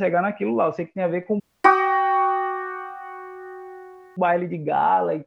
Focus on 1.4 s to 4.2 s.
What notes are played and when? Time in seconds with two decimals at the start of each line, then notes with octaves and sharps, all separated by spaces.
1.64 F#4 G5 D6 D#6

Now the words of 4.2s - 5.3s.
baile de gala e